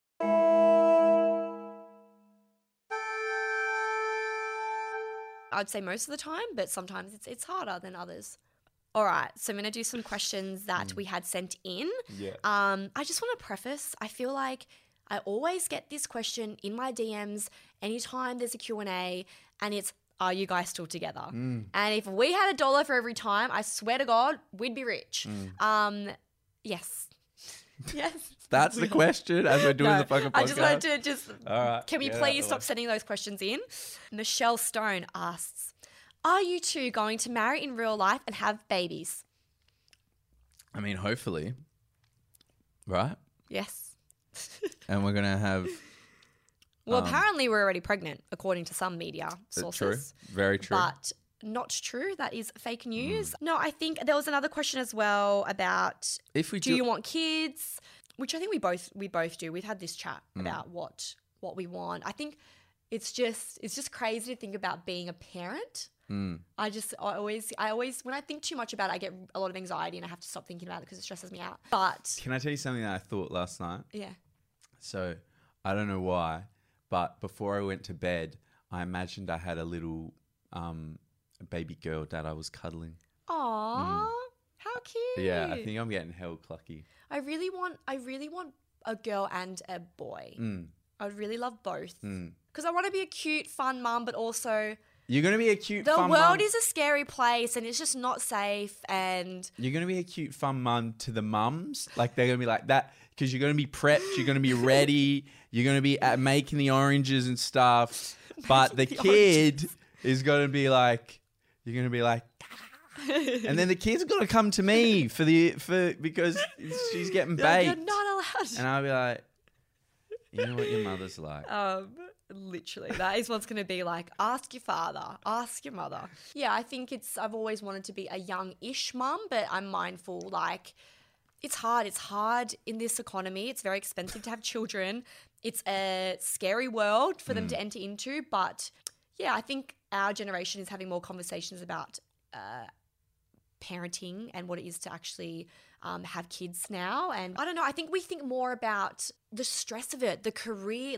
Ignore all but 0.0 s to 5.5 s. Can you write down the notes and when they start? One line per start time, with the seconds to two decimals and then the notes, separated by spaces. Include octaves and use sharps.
0.21 G#3 E4 A#4
2.91 A4 G5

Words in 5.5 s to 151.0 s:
I'd say most of the time, but sometimes it's it's harder than others. All right, so I'm gonna do some questions that we had sent in. Yeah. Um, I just want to preface. I feel like I always get this question in my DMs anytime there's a Q and A, and it's. Are you guys still together? Hmm. And if we had a dollar for every time, I swear to God, we'd be rich. Hmm. Um, yes. yes. that's the question as we're doing No, the fucking podcast. I just wanted to just. All right, Can we please stop way. sending those questions in? Michelle Stone asks, "Are you two going to marry in real life and have babies?" I mean, hopefully, right? Yes. And we're gonna have Well, apparently we're already pregnant, according to some media uh, sources. true, very true. But not true. That is fake news. No, I think there was another question as well about If we do do- you want kids? Which I think we both we both do. We've had this chat Mm. about what what we want. I think it's just it's just crazy to think about being a parent. Mm. I just I always I always when I think too much about it, I get a lot of anxiety and I have to stop thinking about it because it stresses me out. But Can I tell you something that I thought last night? yeah, So I don't know why, but before I went to bed, I imagined I had a little um, baby girl that I was cuddling. Aww, how cute. Yeah, I think I'm getting hell clucky. I really want I really want a girl and a boy. Mm. I would really love both. Because I want to be a cute, fun mum, but also You're gonna be a cute the world mum. is a scary place and it's just not safe. And You're gonna be a cute fun mum to the mums. Like they're gonna be like that because you're gonna be prepped. You're gonna be ready. You're gonna be at making the oranges and stuff. But the the kid is gonna be like, you're gonna be like. and then the kid's are gonna come to me for the for because she's getting like, you're baked. not allowed. And I'll be like, you know what your mother's like. um, literally, that is what's going to be like. Ask your father, ask your mother. Yeah, I think it's. I've always wanted to be a young-ish mum, but I'm mindful. Like, it's hard. It's hard in this economy. It's very expensive to have children. It's a scary world for them to hmm. enter into. But yeah, I think our generation is having more conversations about uh, parenting and what it is to actually um, have kids now. And I don't know, I think we think more about the stress of it, the career.